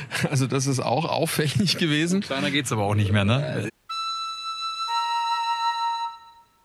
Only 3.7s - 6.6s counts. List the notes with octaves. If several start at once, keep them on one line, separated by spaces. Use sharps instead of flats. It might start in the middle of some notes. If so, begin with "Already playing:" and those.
E6
A#5